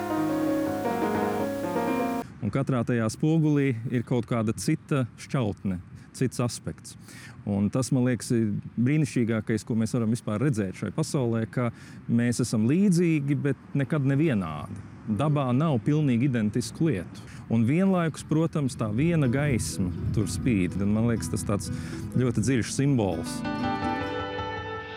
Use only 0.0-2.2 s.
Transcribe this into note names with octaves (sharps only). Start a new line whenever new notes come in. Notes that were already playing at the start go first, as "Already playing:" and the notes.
Already playing: G#2 F4
D#4
D#3
C#4
D#3
C#4
G#2
A#3
F#3
G#3
G#2 G#3
A#3
G#2 C#4
F3
A#3
F3 C4
A#3